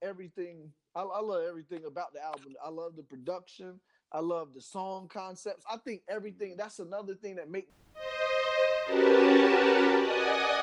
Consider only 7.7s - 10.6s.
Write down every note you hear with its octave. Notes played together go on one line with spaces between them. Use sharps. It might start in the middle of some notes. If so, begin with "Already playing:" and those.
C5 D#5
C#4 F#4 G4 A#4 B4 A5
D5 D#5 F#5 G#5 D#6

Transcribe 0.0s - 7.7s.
everything. I, I love everything about the album. I love the production. I love the song concepts. I think everything. That's another thing that make